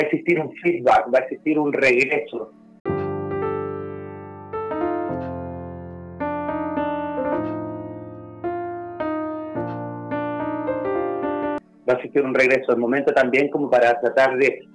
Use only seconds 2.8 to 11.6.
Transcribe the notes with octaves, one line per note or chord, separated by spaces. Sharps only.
G2 D3 F3 G4
G4
A4
A4
D#4
F4
F2 C3 F3
D4
D#4
D4
C4
D4
A2 F3 D#4
F4
D#4
A#2 F3 D4
D4
D#4
C5
G4
F4
D4
D4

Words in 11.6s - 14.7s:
va a existir un regreso. de momento también como para tratar de